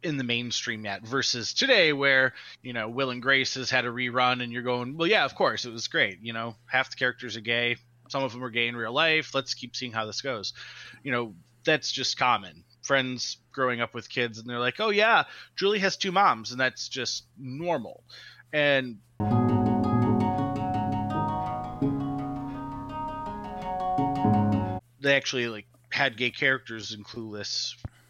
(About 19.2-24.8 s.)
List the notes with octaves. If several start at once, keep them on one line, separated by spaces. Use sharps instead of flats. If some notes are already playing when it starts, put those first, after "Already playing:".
Already playing: G#2 F#3
B2 G#4
G#2 F#3
G#2 F#3
F#2
G#4
B2
G#2 F#3
C#3 F#3
C#3 F#4
G#2 F#3
G#2 F#3
C#3
F#3
D#3 D#4
F#4
B2
G#3
C#3 G#3
F#4
B2
G#2
D#4
G#2
D#4
D#4
G#3
F#3
F#3
F#4
C#3 F#3
F#3
G#2
F#3
F#2 F#3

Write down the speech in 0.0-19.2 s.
in the mainstream yet versus today where you know will and grace has had a rerun and you're going well yeah of course it was great. You know half the characters are gay some of them are gay in real life let's keep seeing how this goes. You know that's just common. Friends growing up with kids and they're like oh yeah julie has two moms and that's just normal. And